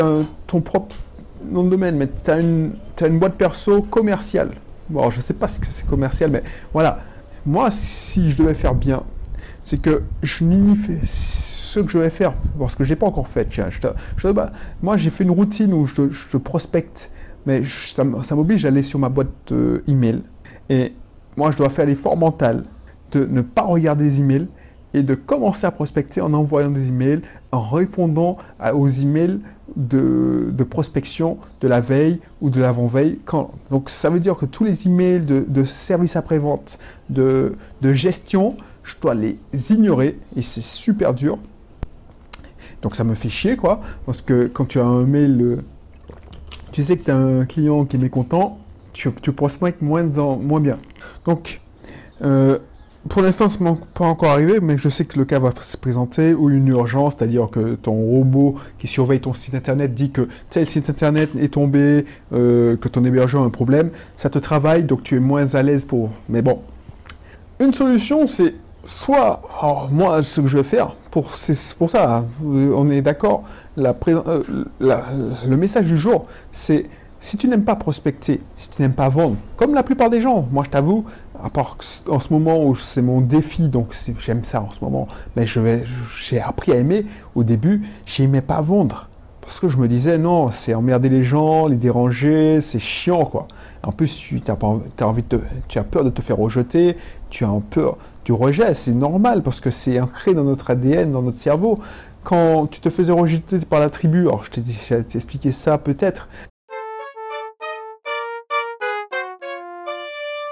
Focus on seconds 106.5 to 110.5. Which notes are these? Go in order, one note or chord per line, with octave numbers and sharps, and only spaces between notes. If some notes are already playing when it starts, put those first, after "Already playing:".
A4 C5
C#5
A4
D5
A4 D#5
A#4 D5
A#4 D5
G#4 B4
F#4 C5
F4 C#5
D5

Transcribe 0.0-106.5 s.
ton propre nom de domaine, mais tu as une, boîte perso commerciale. Bon, je ne sais pas ce que c'est commercial, mais voilà. Moi, si je devais faire bien, c'est que je n'y fais que je vais faire, parce que j'ai pas encore fait. je bah, moi, j'ai fait une routine où je, je prospecte, mais ça, m'oblige à aller sur ma boîte euh, email. Et moi, je dois faire l'effort mental de ne pas regarder les emails et de commencer à prospecter en envoyant des emails, en répondant aux emails de, de, prospection de la veille ou de l'avant-veille. Donc ça veut dire que tous les emails de, de service après-vente, de, de gestion, je dois les ignorer et c'est super dur. Donc ça me fait chier, quoi. Parce que quand tu as un mail, euh, tu sais que tu as un client qui est mécontent, tu, tu prospectes moins, moins bien. Donc, euh, pour l'instant, ce n'est pas encore arrivé, mais je sais que le cas va se présenter, ou une urgence, c'est-à-dire que ton robot qui surveille ton site internet dit que tel site internet est tombé, euh, que ton hébergeur a un problème, ça te travaille, donc tu es moins à l'aise pour... Mais bon, une solution, c'est soit, moi, ce que je vais faire, pour, c'est pour ça, hein, on est d'accord, euh, le message du jour, c'est si tu n'aimes pas prospecter, si tu n'aimes pas vendre, comme la plupart des gens, moi je t'avoue, à part en ce moment où c'est mon défi, donc j'aime ça en ce moment, mais j'ai appris à aimer. Au début, j'aimais pas vendre. Parce que je me disais, non, c'est emmerder les gens, les déranger, c'est chiant, quoi. En plus, tu as, envie de tu as peur de te faire rejeter, tu as peur du rejet, c'est normal, parce que c'est ancré dans notre ADN, dans notre cerveau. Quand tu te faisais rejeter par la tribu, alors je t'ai expliqué ça peut-être,